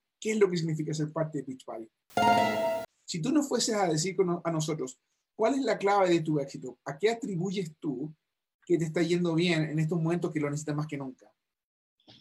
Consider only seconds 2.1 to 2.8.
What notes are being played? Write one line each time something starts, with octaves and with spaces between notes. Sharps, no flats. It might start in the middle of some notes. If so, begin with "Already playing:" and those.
F5
A#5
F5
A#5
E5